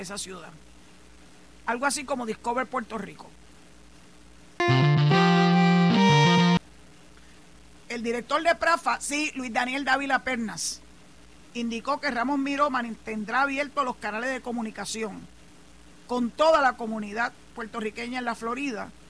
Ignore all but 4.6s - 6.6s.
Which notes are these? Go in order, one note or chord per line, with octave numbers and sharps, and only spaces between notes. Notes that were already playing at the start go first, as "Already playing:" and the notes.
Already playing: F4
C3
D3
D3
F3 G4
G4
A#3
G3 A#4
D3
F3
F3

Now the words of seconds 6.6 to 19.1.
El director de Prafa, sí, Luis Daniel Dávila Pernas, indicó que Ramos Miró mantendrá abiertos los canales de comunicación con toda la comunidad puertorriqueña en la Florida,